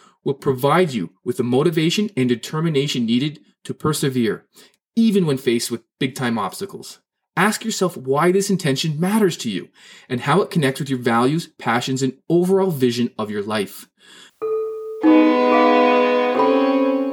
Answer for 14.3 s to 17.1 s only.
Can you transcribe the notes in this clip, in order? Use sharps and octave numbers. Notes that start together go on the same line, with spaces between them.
A4
G#3 B3 D#4 G4
G#4 F5
C4 C#4 G4 A4 B5